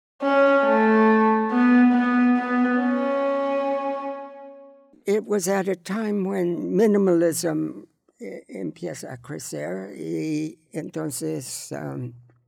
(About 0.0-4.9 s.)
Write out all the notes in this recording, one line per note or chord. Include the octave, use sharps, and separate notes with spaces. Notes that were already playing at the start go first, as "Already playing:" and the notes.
C#4
A3
B3
B3
B3
C#4